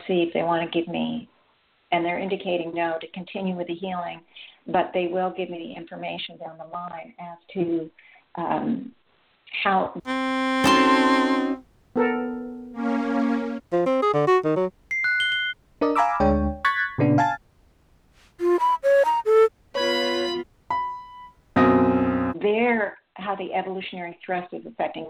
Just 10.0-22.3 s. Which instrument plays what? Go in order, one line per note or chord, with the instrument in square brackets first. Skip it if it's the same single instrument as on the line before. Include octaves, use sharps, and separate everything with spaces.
[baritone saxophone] C4
[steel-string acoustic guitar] C#4 D#4 F#4 [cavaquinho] A4 A5 C6
[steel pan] B3 A4 A#4
[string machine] A#3 C#4
[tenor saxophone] F3
C4
G#4
D3
F#4
D#3
F#3
[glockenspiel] C7
F#6
G7
G7
[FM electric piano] D4 A#4 D5 D#5
F5 G#5 A#5 B5 D6 E6
D2 G#3 D4 C#5 G5
C#6 F#6 G#6 A6 B6
A#2 C#3 B3 D4
F5 G#5 A5 A6
[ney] F4
B5
C#5
A#5
A4
[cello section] B3 F4 [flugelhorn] B4 [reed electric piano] C#5 G#6 [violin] B5 B6
[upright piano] B5
B1 F#2 B2 C4 D#6 A#6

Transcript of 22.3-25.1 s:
their how the evolutionary thrust is affecting